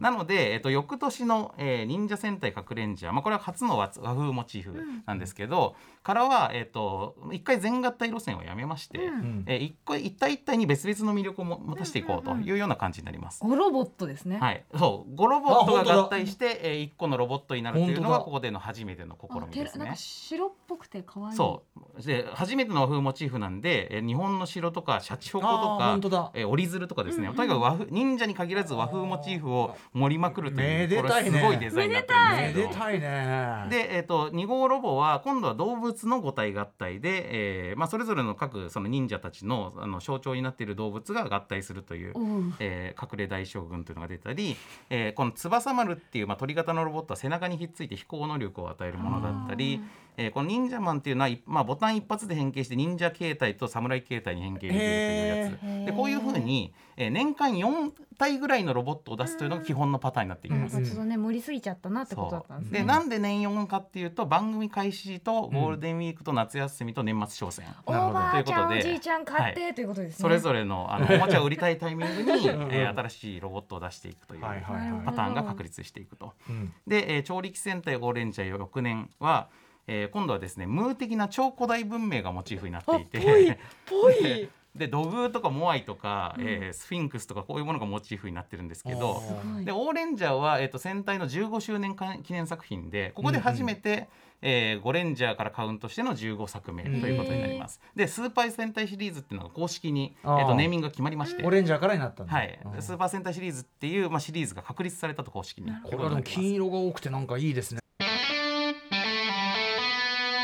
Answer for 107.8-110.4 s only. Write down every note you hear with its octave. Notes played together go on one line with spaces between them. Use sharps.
G3
A3
B3
C#4
D4
G3
A3
G3
A3
B3